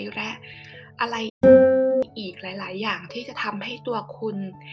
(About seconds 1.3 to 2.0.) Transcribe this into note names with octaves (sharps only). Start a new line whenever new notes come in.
C4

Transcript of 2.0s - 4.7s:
อีกหลาย ๆ อย่างที่จะทำให้ตัวคุณ